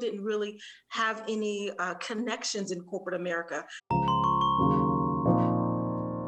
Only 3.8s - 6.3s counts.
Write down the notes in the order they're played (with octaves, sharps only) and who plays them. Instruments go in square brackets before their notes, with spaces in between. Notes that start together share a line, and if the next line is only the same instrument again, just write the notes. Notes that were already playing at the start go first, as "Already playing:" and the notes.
[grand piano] C#2 C#3 F3 [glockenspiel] A#5
[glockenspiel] C6
C#6
C#6
[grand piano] D#2 C#3 F#3 A#3
A#2 F3 C4 D#4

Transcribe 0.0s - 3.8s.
didn't really have any uh, connections in corporate America.